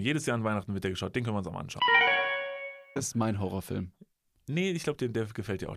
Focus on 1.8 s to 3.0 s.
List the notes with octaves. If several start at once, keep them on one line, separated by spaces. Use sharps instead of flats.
B5
A#4
G5
F#5
C#5